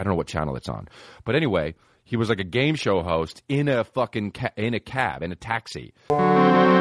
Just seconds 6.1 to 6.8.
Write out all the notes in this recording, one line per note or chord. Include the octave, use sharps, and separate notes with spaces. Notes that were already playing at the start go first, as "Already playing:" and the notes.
Already playing: D3
F#3
C4
F#3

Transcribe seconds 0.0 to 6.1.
don't know what channel it's on, but anyway, he was like a game show host in a fucking ca- in a cab in a taxi,